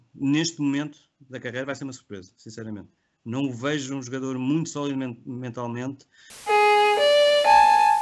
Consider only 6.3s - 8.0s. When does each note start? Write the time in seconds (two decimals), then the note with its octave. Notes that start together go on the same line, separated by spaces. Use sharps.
6.48 G#4
6.99 D5
7.46 G#5 A5